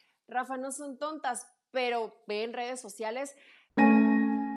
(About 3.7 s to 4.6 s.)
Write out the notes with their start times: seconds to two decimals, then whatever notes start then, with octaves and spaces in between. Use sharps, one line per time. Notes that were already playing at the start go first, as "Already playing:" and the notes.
3.77 A3 C#4 G#5 A#6 D#7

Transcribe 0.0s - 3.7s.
Rafa, no son tontas, pero ve en redes sociales